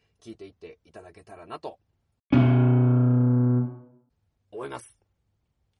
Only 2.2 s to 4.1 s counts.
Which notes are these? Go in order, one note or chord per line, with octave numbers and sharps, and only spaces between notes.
B2 C#4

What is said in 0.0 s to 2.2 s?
聞いていっていただけたらなと